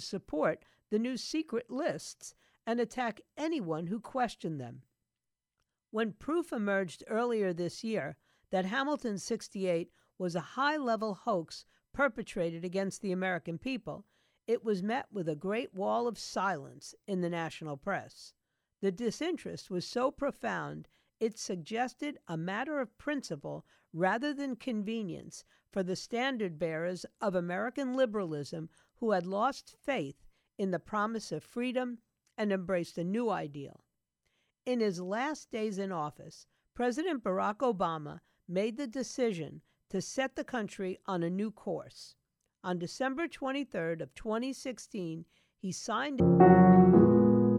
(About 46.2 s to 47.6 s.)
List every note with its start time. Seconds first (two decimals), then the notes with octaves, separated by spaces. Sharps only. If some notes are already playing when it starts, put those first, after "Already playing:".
Already playing: F2 C#3 F3 A#3
46.40 F#3 F#4
46.93 A#2 G#3 B3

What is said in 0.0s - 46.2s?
support the new secret lists and attack anyone who questioned them. When proof emerged earlier this year that Hamilton 68 was a high level hoax perpetrated against the American people, it was met with a great wall of silence in the national press. The disinterest was so profound it suggested a matter of principle rather than convenience for the standard bearers of American liberalism who had lost faith in the promise of freedom and embraced a new ideal. In his last days in office, President Barack Obama made the decision to set the country on a new course. On December 23rd of 2016, he signed